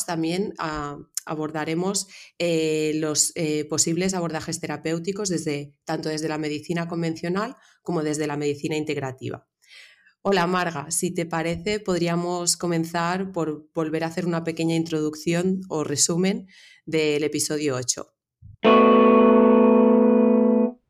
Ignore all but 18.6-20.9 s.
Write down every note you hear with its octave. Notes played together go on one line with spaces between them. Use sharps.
A3 B3 F#4